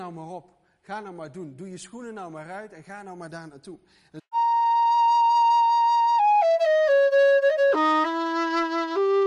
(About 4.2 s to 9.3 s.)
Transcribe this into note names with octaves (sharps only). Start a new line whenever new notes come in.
A#5
G#5
E5
E5
D#5
C#5
C#5
C#5
D#5
C#5
D#4
E4
G4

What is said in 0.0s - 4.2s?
nou maar op. Ga nou maar doen. Doe je schoenen nou maar uit en ga nou maar daar naartoe. En